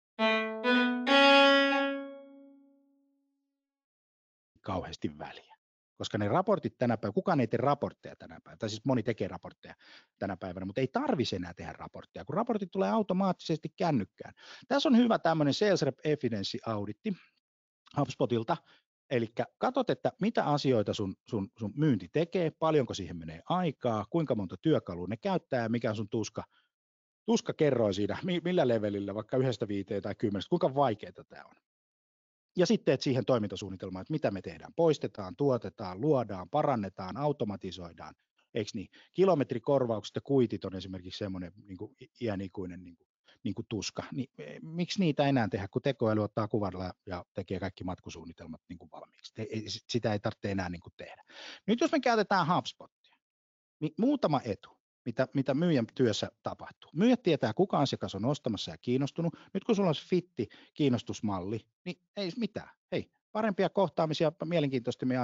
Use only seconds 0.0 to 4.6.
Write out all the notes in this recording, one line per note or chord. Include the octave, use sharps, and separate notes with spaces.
A3
B3
C#4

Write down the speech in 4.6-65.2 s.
kauheasti väliä koska ne raportit tänä päivänä, kukaan ei tee raportteja tänä päivänä, tai siis moni tekee raportteja tänä päivänä, mutta ei tarvitse enää tehdä raportteja, kun raportit tulee automaattisesti kännykkään. Tässä on hyvä tämmöinen Sales Rep Efficiency Auditti HubSpotilta, Eli katsot, että mitä asioita sun, sun, sun myynti tekee, paljonko siihen menee aikaa, kuinka monta työkalua ne käyttää ja mikä on sun tuska, tuska kerroin siinä, millä levelillä, vaikka yhdestä viiteen tai kymmenestä, kuinka vaikeaa tämä on ja sitten teet siihen toimintasuunnitelmaan, että mitä me tehdään. Poistetaan, tuotetaan, luodaan, parannetaan, automatisoidaan. Eikö niin? Kilometrikorvaukset ja kuitit on esimerkiksi semmoinen niin kuin iänikuinen niin kuin, niin kuin tuska. Niin, e, miksi niitä enää tehdä, kun tekoäly ottaa kuvalla ja tekee kaikki matkusuunnitelmat niin kuin valmiiksi. Sitä ei tarvitse enää niin kuin tehdä. Nyt jos me käytetään HubSpotia, niin muutama etu mitä, mitä myyjän työssä tapahtuu. Myyjät tietää, kuka asiakas on ostamassa ja kiinnostunut. Nyt kun sulla on fitti kiinnostusmalli, niin ei mitään. Hei, parempia kohtaamisia mielenkiintoisesti meidän